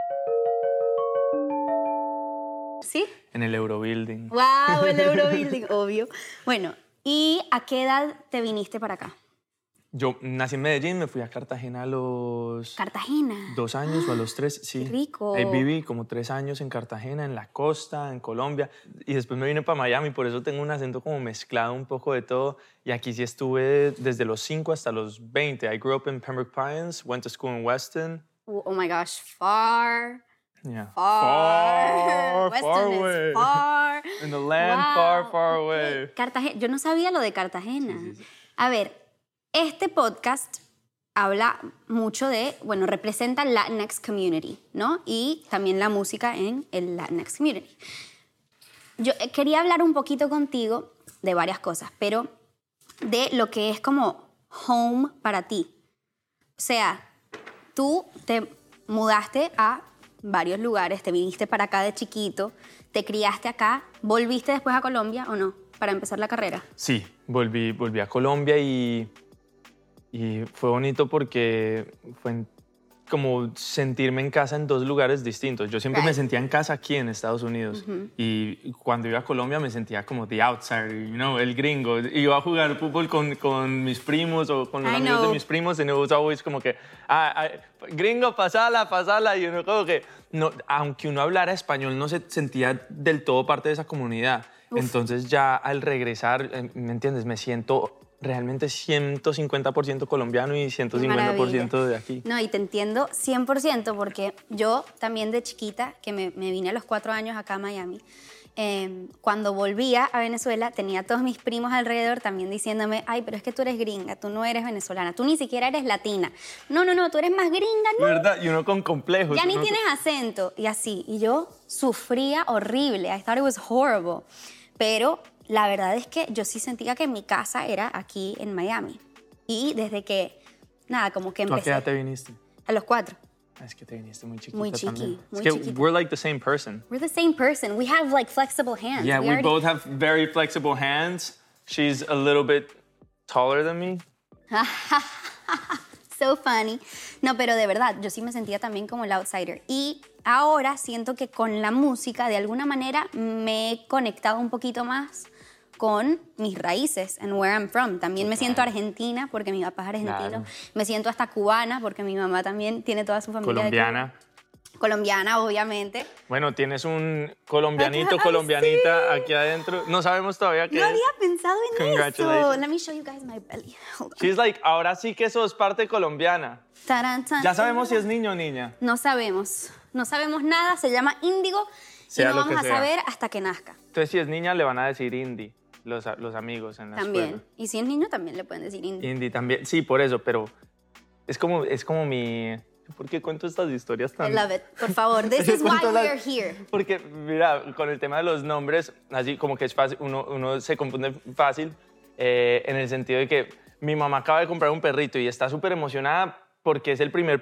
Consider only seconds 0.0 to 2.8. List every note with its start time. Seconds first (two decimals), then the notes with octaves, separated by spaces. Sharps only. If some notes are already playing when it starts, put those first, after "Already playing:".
Already playing: F5
0.10 C#5
0.27 A#4
0.46 F5
0.63 C#5
0.81 A#4
0.98 C#6
1.15 C#5
1.33 D4
1.50 A5
1.68 E5
1.85 A5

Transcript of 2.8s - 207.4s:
¿sí? En el Eurobuilding. ¡Wow! El Eurobuilding, obvio. Bueno, ¿y a qué edad te viniste para acá? Yo nací en Medellín, me fui a Cartagena a los Cartagena. dos años o a los tres, sí. Qué rico. Ahí viví como tres años en Cartagena, en la costa, en Colombia. Y después me vine para Miami, por eso tengo un acento como mezclado un poco de todo. Y aquí sí estuve desde los 5 hasta los 20. I grew up in Pembroke Pines, went to school in Weston. Oh oh my gosh, far, Yeah. far. Far, Weston far is away. far. In the land Wow, far, far ok. away. Cartagena, yo no sabía lo de Cartagena. A ver, este podcast habla mucho de, bueno, representa Latinx community, ¿no? Y también la música en el Latinx community. Yo eh, quería hablar un poquito contigo de varias cosas, pero de lo que es como home para ti. O sea, tú te mudaste a varios lugares, te viniste para acá de chiquito, te criaste acá, volviste después a Colombia o no, para empezar la carrera. Sí, volví, volví a Colombia y, y fue bonito porque fue en- como sentirme en casa en dos lugares distintos. Yo siempre me sentía en casa aquí en Estados Unidos y cuando iba a Colombia me sentía como the outsider, you know, el gringo. Iba a jugar fútbol con, con mis primos o con los I amigos know. de mis primos and it was always como que, ah, ah, gringo, pasala, pasala. Y uno como que, no, aunque uno hablara español, no se sentía del todo parte de esa comunidad. Entonces ya al regresar, eh, ¿me entiendes? Me siento realmente 150% colombiano y 150% de aquí. No, y te entiendo 100% porque yo también de chiquita, que me, me vine a los cuatro años acá a Miami, eh, cuando volvía a Venezuela tenía a todos mis primos alrededor también diciéndome, ay, pero es que tú eres gringa, tú no eres venezolana, tú ni siquiera eres latina. No, no, no, tú eres más gringa, no. ¿Verdad? Y uno con complejos. Ya ni tienes acento y así. Y yo sufría horrible. I thought it was horrible. Pero la verdad es que yo sí sentía que mi casa era aquí en Miami. Y desde que, nada, como que ¿Tú a qué empecé. edad te viniste? A los cuatro. Es que te viniste muy chiquita Muy chiqui, también. muy es que chiquita. we're like the same person. We're the same person. We have like flexible hands. Yeah, we, already- both have very flexible hands. She's a little bit taller than me. So funny. No, pero de verdad, yo sí me sentía también como el outsider. Y ahora siento que con la música, de alguna manera, me he conectado un poquito más con mis raíces, and where I'm from. También me siento argentina porque mi papá es argentino. Claro. Me siento hasta cubana porque mi mamá también tiene toda su familia. de Cuba. Colombiana. Colombiana, obviamente. Bueno, tienes un colombianito, Ay, colombianita aquí adentro. No sabemos todavía qué No es. había pensado en eso. Let me show you guys my belly. She's like, ahora sí que sos parte colombiana. Taran, tan, Ya sabemos si taran. es niño o niña. No sabemos. No sabemos nada. Se llama índigo y Sea no lo vamos a sea. saber hasta que nazca. Entonces, si es niña, le van a decir indie, los, los amigos en la También. escuela. Y si es niño, también le pueden decir índigo. Indie también. Sí, por eso, pero es como, es como mi... ¿Por qué cuento estas historias I tan...? love it. Por favor, this is why las- we're here. Porque, mira, con el tema de los nombres, así como que es fácil, uno, uno se confunde fácil eh, en el sentido de que mi mamá acaba de comprar un perrito y está súper emocionada porque es el primer